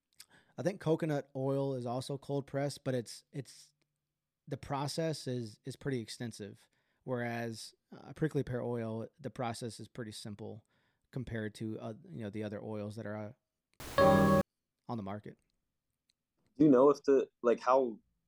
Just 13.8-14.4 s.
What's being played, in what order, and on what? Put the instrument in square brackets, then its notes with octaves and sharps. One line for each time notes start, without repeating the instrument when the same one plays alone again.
[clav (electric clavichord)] F#2 D#3 G3 [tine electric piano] C#5